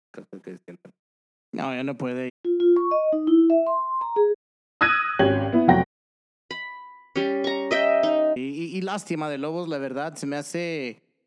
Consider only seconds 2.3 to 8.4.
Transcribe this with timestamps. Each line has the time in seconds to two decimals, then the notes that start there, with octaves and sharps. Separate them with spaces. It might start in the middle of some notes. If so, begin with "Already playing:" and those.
2.45 F4
2.60 F4
2.77 C#6
2.91 D#5
3.13 D#4
3.27 E4
3.50 E5
3.67 C6
4.01 A#5
4.16 G#4
4.81 D#6 E6 F#6 G#6 A#6 D#7
5.19 G#1 C#4 G4 G#6 F#7
5.52 B3 E4
5.68 F1 F#3 F#5 G5 A#6
6.51 B5
7.16 G3 C#4
7.44 A#5 C#6
7.71 D#5 E5 G5
8.03 D#4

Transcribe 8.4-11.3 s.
Y, lástima de Lobos, la verdad, se me hace,